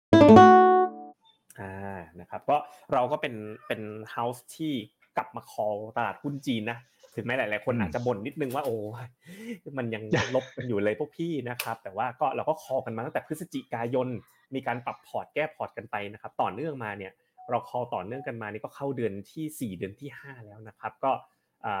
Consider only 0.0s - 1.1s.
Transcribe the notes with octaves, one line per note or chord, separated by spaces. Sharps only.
E4
D4
A3
F#4